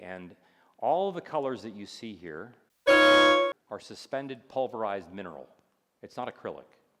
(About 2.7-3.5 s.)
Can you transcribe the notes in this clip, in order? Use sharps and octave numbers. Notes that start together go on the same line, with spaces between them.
D#4 F4 B4 C#5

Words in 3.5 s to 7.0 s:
are suspended pulverized mineral. It's not acrylic.